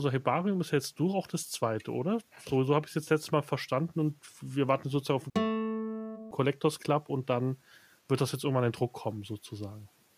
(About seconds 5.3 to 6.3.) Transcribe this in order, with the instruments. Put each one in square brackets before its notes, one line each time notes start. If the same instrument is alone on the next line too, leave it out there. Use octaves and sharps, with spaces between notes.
[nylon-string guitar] A3